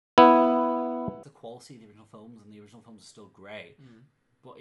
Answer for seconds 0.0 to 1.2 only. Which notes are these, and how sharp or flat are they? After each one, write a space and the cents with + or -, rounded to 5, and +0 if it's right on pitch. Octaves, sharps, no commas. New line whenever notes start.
B3 +0 E4 +5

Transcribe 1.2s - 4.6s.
the quality of the original films, and the original films are still great. But